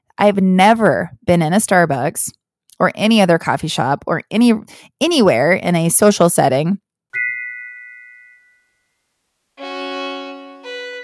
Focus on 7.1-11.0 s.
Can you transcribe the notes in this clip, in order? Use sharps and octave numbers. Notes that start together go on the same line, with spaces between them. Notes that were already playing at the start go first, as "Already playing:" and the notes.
F#6 B6 C7 D#7
C#4 F#4
B4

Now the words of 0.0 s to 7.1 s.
I've never been in a Starbucks or any other coffee shop or any anywhere in a social setting